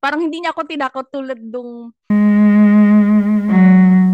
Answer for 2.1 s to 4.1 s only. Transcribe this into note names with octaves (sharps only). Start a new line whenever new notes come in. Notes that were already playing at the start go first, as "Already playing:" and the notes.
Already playing: G#3
F#3